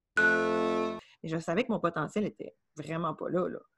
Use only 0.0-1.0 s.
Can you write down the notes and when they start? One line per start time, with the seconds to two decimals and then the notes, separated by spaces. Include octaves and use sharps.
0.17 F2 A3 F#6